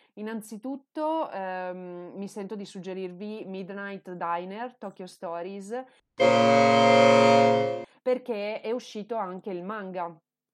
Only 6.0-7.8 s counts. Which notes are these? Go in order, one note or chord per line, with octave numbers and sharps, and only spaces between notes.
A#2 C#3 C5